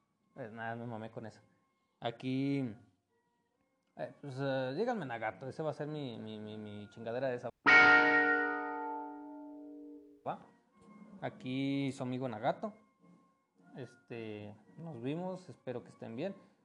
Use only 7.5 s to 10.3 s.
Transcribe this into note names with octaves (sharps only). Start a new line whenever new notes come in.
D4 G#4 A#4 D#5 F#5